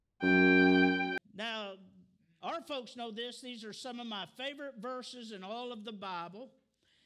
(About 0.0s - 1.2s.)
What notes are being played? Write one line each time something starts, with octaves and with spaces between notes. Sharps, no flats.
F#2 G5